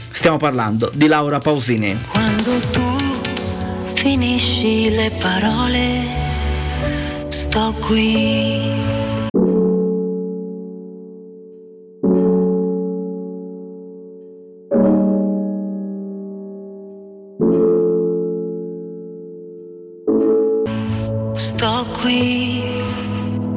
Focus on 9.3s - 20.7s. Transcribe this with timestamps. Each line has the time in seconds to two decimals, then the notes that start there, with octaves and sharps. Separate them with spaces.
9.34 F#3 A3 C#4 F#4 B4
12.03 F#3 A3 C#4
14.71 G3 A#3 D#4 G#4 C#5
17.39 F3 A3 C#4
20.07 A3 C#4 E4 A4